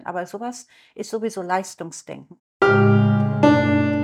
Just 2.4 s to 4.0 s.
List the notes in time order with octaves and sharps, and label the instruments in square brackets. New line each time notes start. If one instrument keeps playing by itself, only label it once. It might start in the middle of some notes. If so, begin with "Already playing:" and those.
[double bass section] A2 C#3 G#3 [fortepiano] G4 F6
[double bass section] G2 B2 A3 [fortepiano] D4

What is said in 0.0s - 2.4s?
Aber sowas ist sowieso Leistungsdenken.